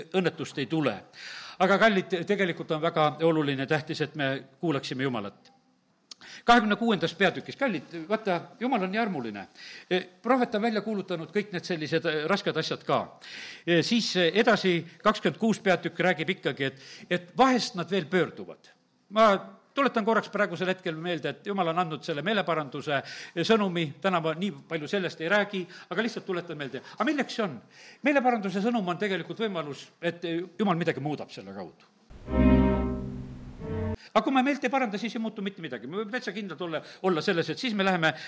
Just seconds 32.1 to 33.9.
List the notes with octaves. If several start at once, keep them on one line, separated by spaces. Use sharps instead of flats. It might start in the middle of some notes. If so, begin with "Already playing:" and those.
C2 B2 G3 C4 D#4
F#2 D#3 A3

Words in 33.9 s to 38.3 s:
Aga kui me meelt ei paranda, siis ei muutu mitte midagi, me võime täitsa kindlad olla, olla selles, et siis me läheme